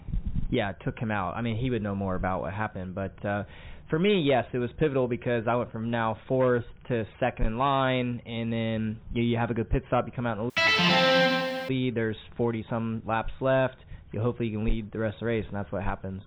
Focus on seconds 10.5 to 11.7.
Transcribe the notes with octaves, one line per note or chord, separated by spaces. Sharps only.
E4
A4
F3
C4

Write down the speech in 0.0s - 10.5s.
yeah, it took him out. I mean, he would know more about what happened, but uh, for me, yes, it was pivotal because I went from now fourth to second in line, and then you, you have a good pit stop, you come out in the